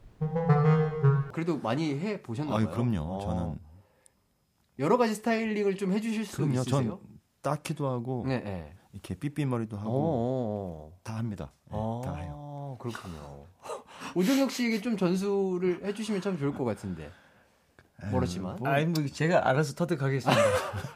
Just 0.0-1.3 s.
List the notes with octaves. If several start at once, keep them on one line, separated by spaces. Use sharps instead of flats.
D#3
E3
D3
D#3
C#3